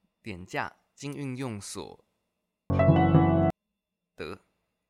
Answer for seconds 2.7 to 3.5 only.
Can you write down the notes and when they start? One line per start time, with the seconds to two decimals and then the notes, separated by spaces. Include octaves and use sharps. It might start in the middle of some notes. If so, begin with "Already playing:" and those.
Already playing: F#1
2.79 E5
2.88 E3
2.96 F#5
3.14 E3